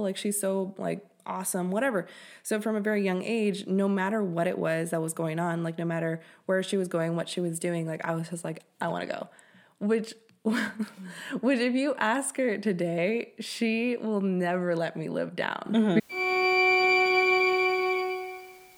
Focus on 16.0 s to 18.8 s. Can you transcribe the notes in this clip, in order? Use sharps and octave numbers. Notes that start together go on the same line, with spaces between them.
F#4 D7